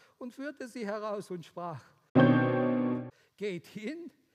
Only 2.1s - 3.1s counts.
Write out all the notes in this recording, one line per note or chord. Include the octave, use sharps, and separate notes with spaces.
B2 D#3 C4 D4 C#5 G6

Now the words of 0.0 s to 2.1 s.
und führte sie heraus und sprach,